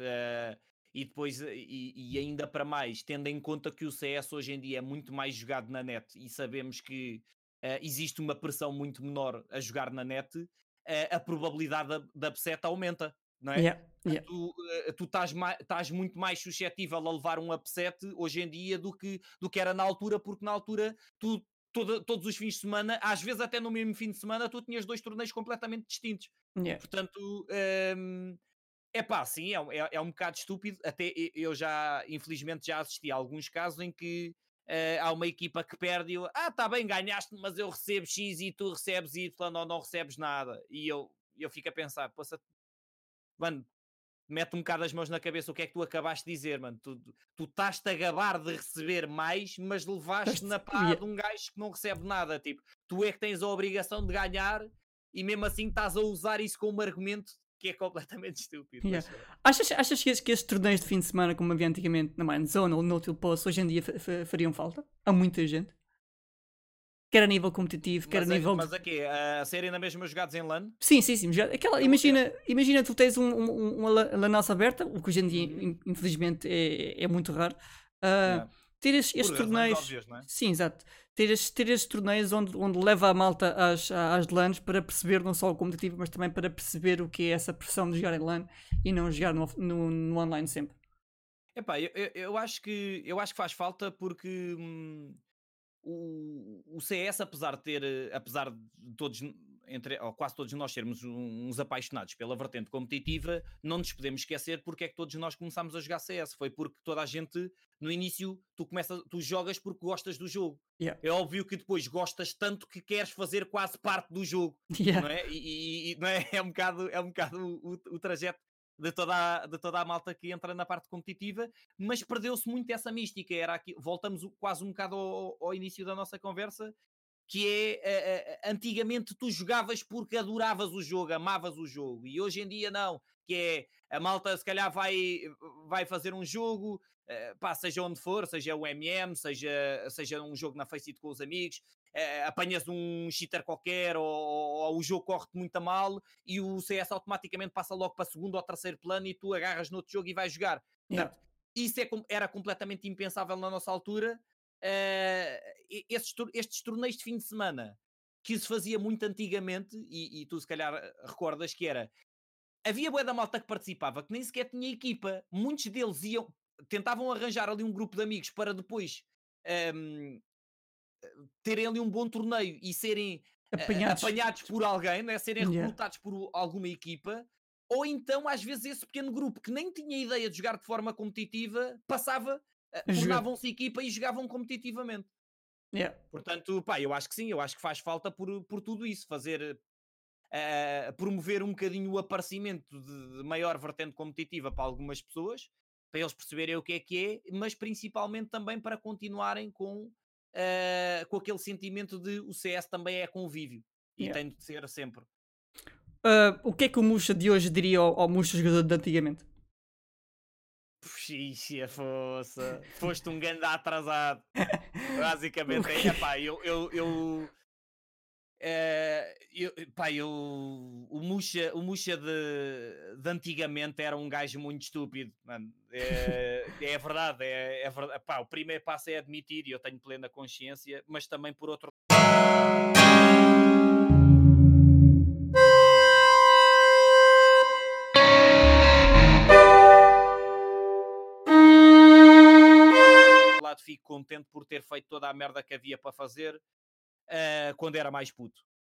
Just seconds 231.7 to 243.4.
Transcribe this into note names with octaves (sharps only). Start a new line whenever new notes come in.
F#3 G#3 E5
G3 G#3 C#4 D#5 G5
E2 C#3
C5 B5
C#4 D#4 C#5
C#2
C#4 C5
F1
A2 D#3
G4 B4 D5
D#4
C5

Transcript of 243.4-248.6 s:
lado fico contente por ter feito toda a merda que havia para fazer eh, quando era mais puto.